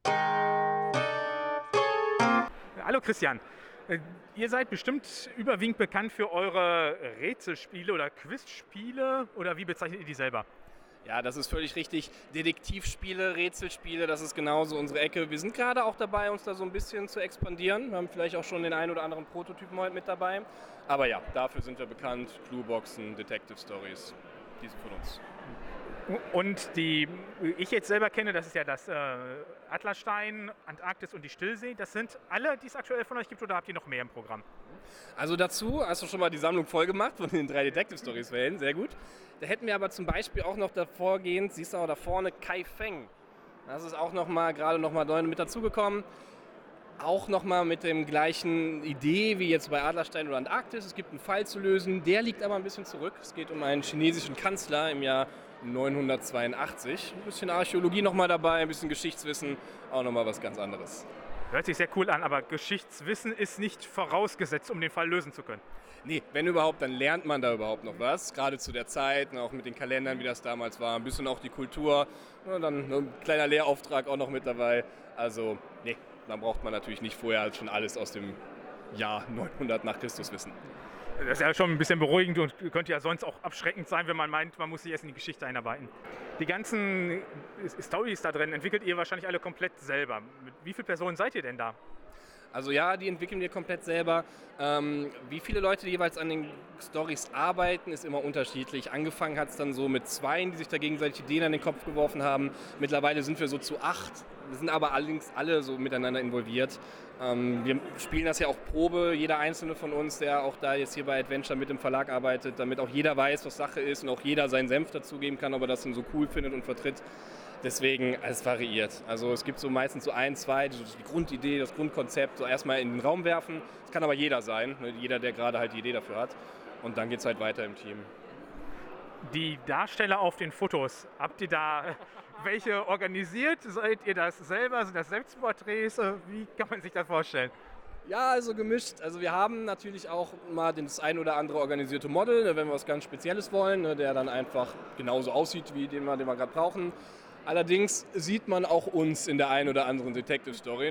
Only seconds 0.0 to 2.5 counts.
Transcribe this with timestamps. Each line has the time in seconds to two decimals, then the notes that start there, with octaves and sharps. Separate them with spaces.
0.05 D#3 G#3 D#4
0.94 D4 D#4 A4
1.73 G#4 A4 C#5
2.20 A#3 C4 F4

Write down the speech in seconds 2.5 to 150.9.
Hallo Christian. Äh, Ihr seid bestimmt überwiegend bekannt für eure Rätselspiele oder Quizspiele oder wie bezeichnet ihr die selber? ja, das ist völlig richtig. Detektivspiele, Rätselspiele, das ist genauso unsere Ecke. Wir sind gerade auch dabei, uns da so ein bisschen zu expandieren. Wir haben vielleicht auch schon den einen oder anderen Prototypen heute mit dabei. Aber ja, dafür sind wir bekannt. Clueboxen, Detective Stories, diese von uns. Und die ich jetzt selber kenne, das ist ja das äh, Atlasstein, Antarktis und die Stillsee. Das sind alle, die es aktuell von euch gibt oder habt ihr noch mehr im Programm? Also dazu hast du schon mal die Sammlung voll gemacht von den drei Detective Stories Wellen, sehr gut. Da hätten wir aber zum Beispiel auch noch davorgehend, siehst du auch da vorne, Kai Feng. Das ist auch noch mal gerade noch mal neu mit dazugekommen. Auch noch mal mit dem gleichen Idee wie jetzt bei Adlerstein oder Antarktis. Es gibt einen Fall zu lösen, der liegt aber ein bisschen zurück. Es geht um einen chinesischen Kanzler im Jahr 982. Ein bisschen Archäologie noch mal dabei, ein bisschen Geschichtswissen, auch noch mal was ganz anderes. Hört sich sehr cool an, aber Geschichtswissen ist nicht vorausgesetzt, um den Fall lösen zu können. Nee, wenn überhaupt, dann lernt man da überhaupt noch was. Gerade zu der Zeit, ne, auch mit den Kalendern, wie das damals war. Ein bisschen auch die Kultur. Und dann ein kleiner Lehrauftrag auch noch mit dabei. Also, nee, dann braucht man natürlich nicht vorher schon alles aus dem Jahr 900 nach Christus wissen. Das ist ja schon ein bisschen beruhigend und könnte ja sonst auch abschreckend sein, wenn man meint, man muss sich erst in die Geschichte einarbeiten. Die ganzen Stories da drin entwickelt ihr wahrscheinlich alle komplett selber. Mit wie vielen Personen seid ihr denn da? Also ja, die entwickeln wir komplett selber. Ähm, wie viele Leute jeweils an den Stories arbeiten, ist immer unterschiedlich. Angefangen hat es dann so mit zweien, die sich da gegenseitig Ideen an den Kopf geworfen haben. Mittlerweile sind wir so zu acht. Wir sind aber allerdings alle so miteinander involviert. Ähm, wir spielen das ja auch Probe, jeder einzelne von uns, der auch da jetzt hier bei Adventure mit im Verlag arbeitet, damit auch jeder weiß, was Sache ist und auch jeder seinen Senf dazugeben kann, ob er das denn so cool findet und vertritt. Deswegen, es variiert. Also es gibt so meistens so ein, zwei, die, die Grundidee, das Grundkonzept so erstmal in den Raum werfen. Es kann aber jeder sein, ne? jeder, der gerade halt die Idee dafür hat. Und dann geht es halt weiter im Team. Die Darsteller auf den Fotos, habt ihr da welche organisiert? Seid ihr das selber? Sind das Selbstporträts? Äh, Wie kann man sich das vorstellen? Ja, also gemischt. Also wir haben natürlich auch mal das ein oder andere organisierte Model, ne, wenn wir was ganz Spezielles wollen, ne, der dann einfach genauso aussieht wie den den wir gerade brauchen. Allerdings sieht man auch uns in der einen oder anderen Detective Story.